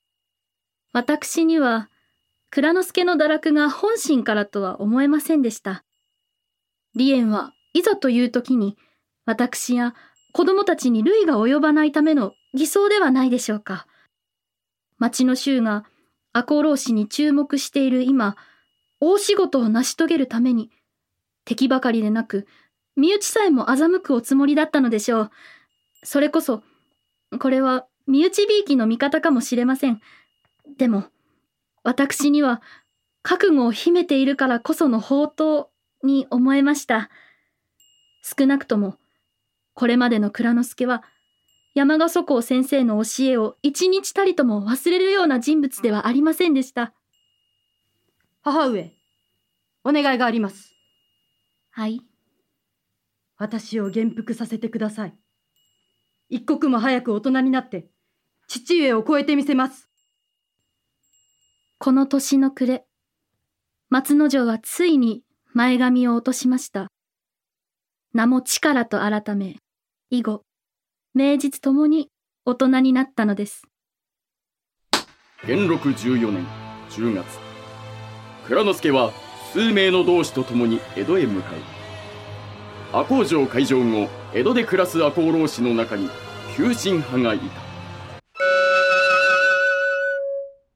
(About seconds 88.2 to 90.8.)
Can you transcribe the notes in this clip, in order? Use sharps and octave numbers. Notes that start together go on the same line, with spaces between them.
C#5 E6 F#6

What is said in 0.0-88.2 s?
私には、蔵之介の堕落が本心からとは思えませんでした。離縁はいざという時に、私や子供たちに類が及ばないための偽装ではないでしょうか。町の衆が赤穂浪士に注目している今、大仕事を成し遂げるために、敵ばかりでなく、身内さえも欺くおつもりだったのでしょう。それこそ、これは身内びいきの味方かもしれません。でも、私には覚悟を秘めているからこその宝刀に思えました。少なくとも、これまでの蔵之介は、山賀祖公先生の教えを一日たりとも忘れるような人物ではありませんでした。母上、お願いがあります。はい。私を元服させてください。一刻も早く大人になって、父上を超えてみせます。この年の暮れ、松之丞はついに前髪を落としました。名も力と改め、以後、名実ともに大人になったのです。元禄14年 10月 蔵之介は数名の同志と共に江戸へ向かい赤穂城開城後江戸で暮らす赤穂浪士の中に急進派がいた